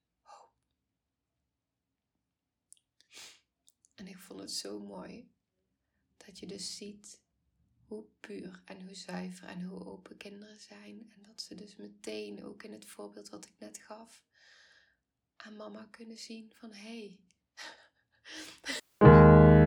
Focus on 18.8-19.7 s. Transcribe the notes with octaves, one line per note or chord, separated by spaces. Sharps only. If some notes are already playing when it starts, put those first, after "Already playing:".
D#2 D#3 G#3